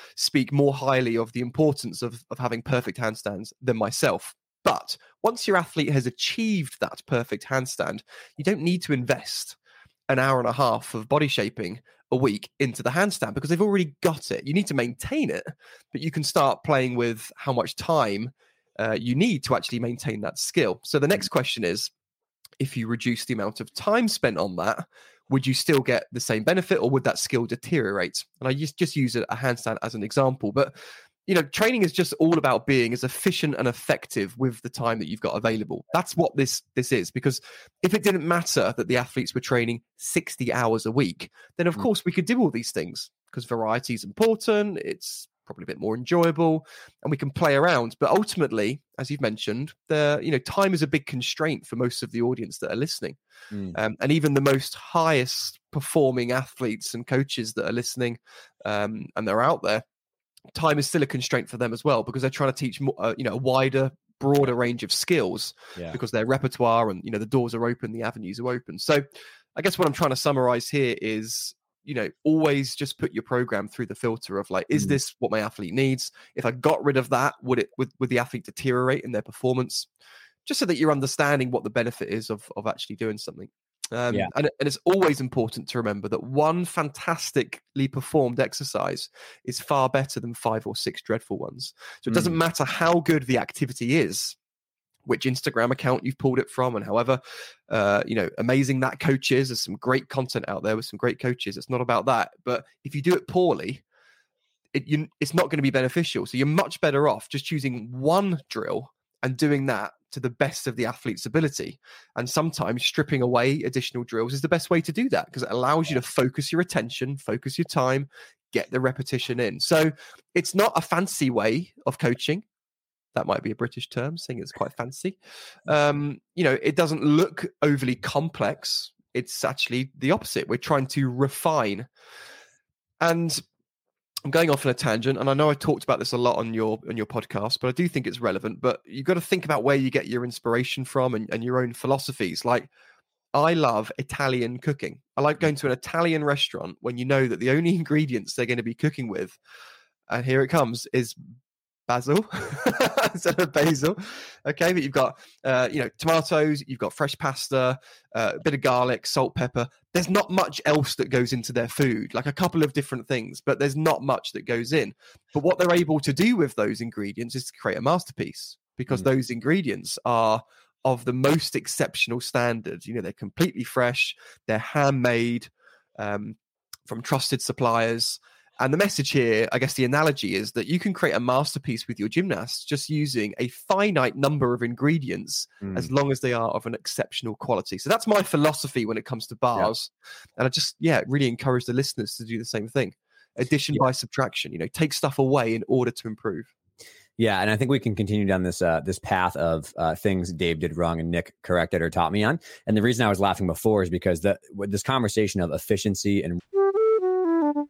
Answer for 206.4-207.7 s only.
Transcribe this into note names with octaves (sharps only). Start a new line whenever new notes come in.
G4
G4
A4
F#4
E4
D4
D4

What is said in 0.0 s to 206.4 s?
speak more highly of the importance of, of having perfect handstands than myself. But once your athlete has achieved that perfect handstand, you don't need to invest an hour and a half of body shaping a week into the handstand because they've already got it. You need to maintain it, but you can start playing with how much time uh, you need to actually maintain that skill. So the next question is if you reduce the amount of time spent on that, would you still get the same benefit or would that skill deteriorate? And I just, just use a, a handstand as an example, but you know, training is just all about being as efficient and effective with the time that you've got available. That's what this this is. Because if it didn't matter that the athletes were training 60 hours a week, then of Mm. course we could do all these things because variety is important. It's probably a bit more enjoyable and we can play around. But ultimately, as you've mentioned, the you know, time is a big constraint for most of the audience that are listening. Mm. Um, and even the most highest performing athletes and coaches that are listening um, and they're out there, time is still a constraint for them as well because they're trying to teach more, uh, you know, a wider, broader range of skills Yeah. because their repertoire and you know the doors are open, the avenues are open. So, I guess what I'm trying to summarize here is, you know, always just put your program through the filter of like, is Mm. this what my athlete needs? If I got rid of that, would it would, would the athlete deteriorate in their performance? Just so that you're understanding what the benefit is of of actually doing something. Um, Yeah. and, and it's always important to remember that one fantastically performed exercise is far better than five or six dreadful ones. So it doesn't matter how good the activity is, which Instagram account you've pulled it from, and however, uh, you know, amazing that coach is. There's some great content out there with some great coaches. It's not about that. But if you do it poorly, it, you, it's not going to be beneficial. So you're much better off just choosing one drill and doing that to the best of the athlete's ability. And sometimes stripping away additional drills is the best way to do that because it allows you to focus your attention, focus your time, get the repetition in. So it's not a fancy way of coaching. That might be a British term, saying it's quite fancy. Um, you know, it doesn't look overly complex. It's actually the opposite. We're trying to refine. And I'm going off on a tangent, and I know I talked about this a lot on your on your podcast, but I do think it's relevant. But you've got to think about where you get your inspiration from and, and your own philosophies. Like I love Italian cooking. I like going to an Italian restaurant when you know that the only ingredients they're going to be cooking with, and here it comes, is basil instead of basil. Okay, but you've got uh, you know tomatoes, you've got fresh pasta, uh, a bit of garlic, salt, pepper. There's not much else that goes into their food, like a couple of different things, but there's not much that goes in. But what they're able to do with those ingredients is to create a masterpiece because Mm. those ingredients are of the most exceptional standards. You know, they're completely fresh, they're handmade um, from trusted suppliers. And the message here, I guess the analogy is that you can create a masterpiece with your gymnasts just using a finite number of ingredients Mm. as long as they are of an exceptional quality. So that's my philosophy when it comes to bars. And I just, yeah, really encourage the listeners to do the same thing. Addition by subtraction, you know, take stuff away in order to improve. Yeah, and I think we can continue down this uh, this path of uh, things Dave did wrong and Nick corrected or taught me on. And the reason I was laughing before is because the this conversation of efficiency and